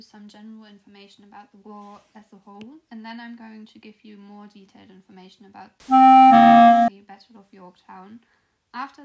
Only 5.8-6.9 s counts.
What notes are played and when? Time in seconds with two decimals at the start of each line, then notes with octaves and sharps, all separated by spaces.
5.91 C4
6.32 A#3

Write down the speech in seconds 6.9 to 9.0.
the Battle of Yorktown. After